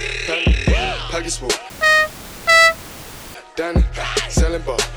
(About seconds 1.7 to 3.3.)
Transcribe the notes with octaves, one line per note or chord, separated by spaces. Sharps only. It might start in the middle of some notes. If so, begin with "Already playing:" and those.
D#5
E5